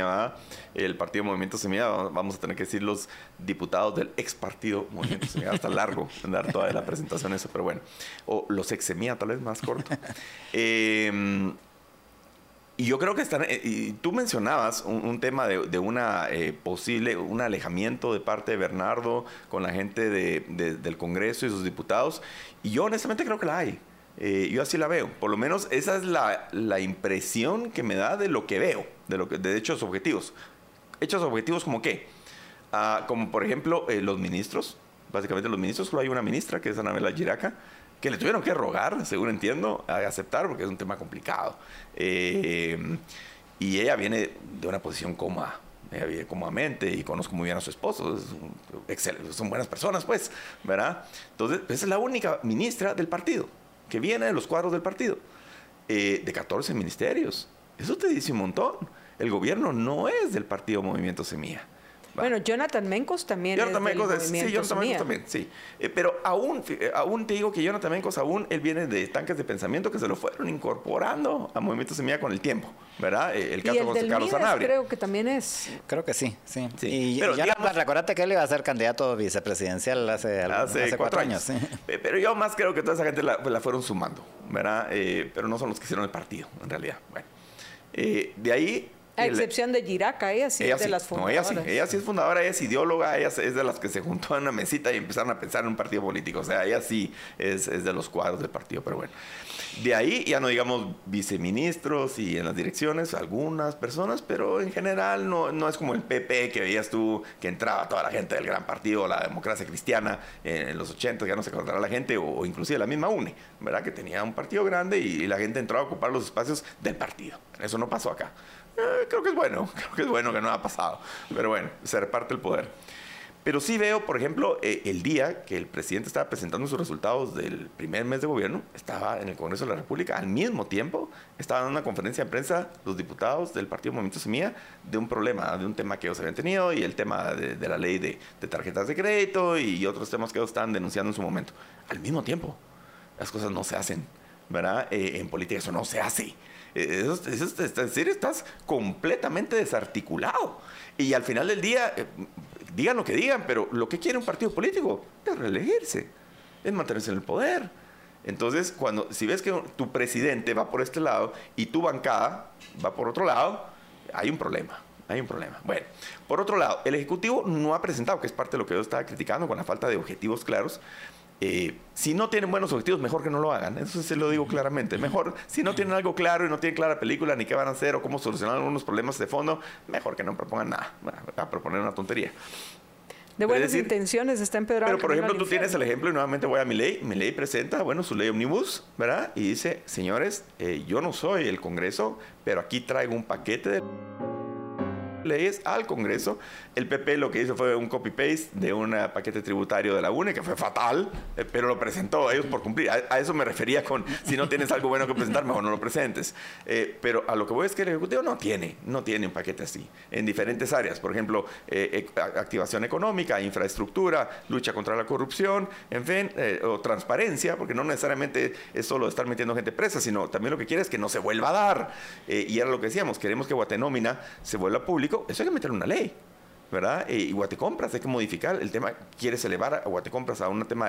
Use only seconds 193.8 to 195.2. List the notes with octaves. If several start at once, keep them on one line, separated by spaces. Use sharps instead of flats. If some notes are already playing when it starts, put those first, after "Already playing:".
Already playing: G#2 G3 C#4 C5
A#2 G#3 C#4
G2 G3 C4 C#5